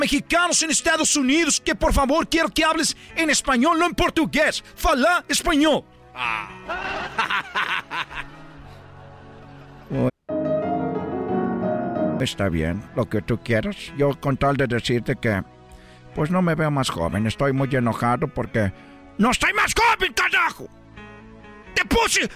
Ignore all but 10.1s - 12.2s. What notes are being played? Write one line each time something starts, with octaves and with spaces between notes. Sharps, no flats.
F2 D#3 G#3 D#5
D#5
F2 D#3 F#3 F5
A#4
F2 C#3 G#3 G#4
F#4
C2 A#2 F#3 A#3 F#4
C2 A#2 F3 D#5
F#2 D#3 F#3 A#3 D#5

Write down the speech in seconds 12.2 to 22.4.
está bien, lo que tú quieras. Yo con tal de decirte que, pues no me veo más joven, estoy muy enojado porque... No estoy más joven, carajo. Te puse